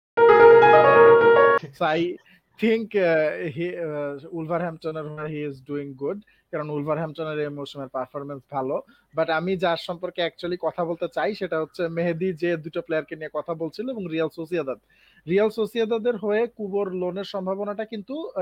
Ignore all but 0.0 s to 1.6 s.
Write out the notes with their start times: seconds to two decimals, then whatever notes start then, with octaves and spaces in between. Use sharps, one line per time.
0.17 A#4
0.29 G#4
0.40 A#4
0.51 A#4
0.62 G#5
0.73 D#5
0.84 C#5
0.95 A#4
1.06 A#4
1.21 A#4
1.36 C#5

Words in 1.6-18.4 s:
তাই থিঙ্ক হি উলভারহ্যাম্পটনের হি ইজ ডুইং গুড কারণ উলভারহ্যাম্পটনের এই মৌসুমের পারফরমেন্স ভালো। বাট আমি যার সম্পর্কে অ্যাকচুয়ালি কথা বলতে চাই, সেটা হচ্ছে মেহেদি যে দুটো প্লেয়ারকে নিয়ে কথা বলছিল এবং রিয়াল সোসিয়াদাদ রিয়াল সোসিয়াদাদের হয়ে কুবোর লোনের সম্ভাবনাটা কিন্তু